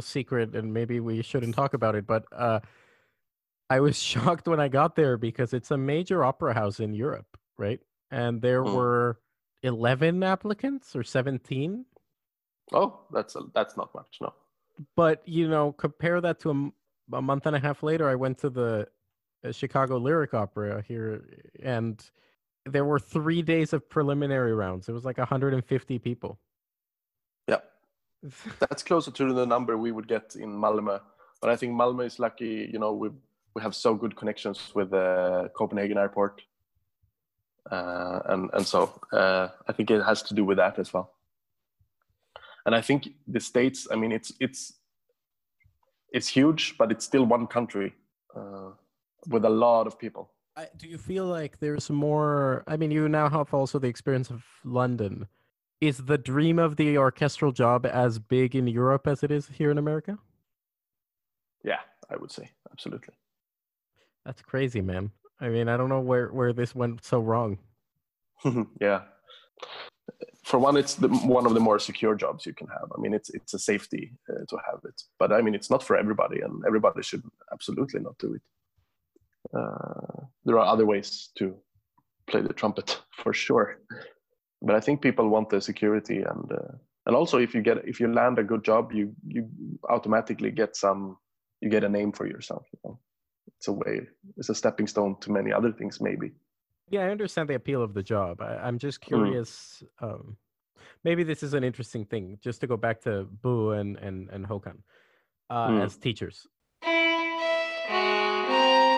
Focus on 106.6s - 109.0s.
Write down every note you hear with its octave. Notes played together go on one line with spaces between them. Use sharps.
E4
E5
G#3 F#4
C4 A#5